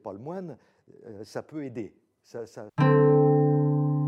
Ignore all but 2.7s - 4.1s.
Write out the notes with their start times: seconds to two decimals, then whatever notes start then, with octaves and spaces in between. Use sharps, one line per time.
2.78 D3 C4